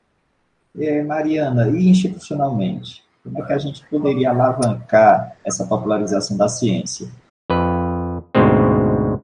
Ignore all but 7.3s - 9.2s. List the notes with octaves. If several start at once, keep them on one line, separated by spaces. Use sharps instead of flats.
F2 B4
D2 G#2 B2 G#3 C4